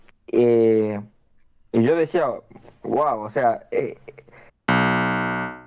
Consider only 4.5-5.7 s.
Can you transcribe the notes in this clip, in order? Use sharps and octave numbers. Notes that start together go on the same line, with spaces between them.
B1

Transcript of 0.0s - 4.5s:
Eh, y yo decía, wow, o sea... Eh,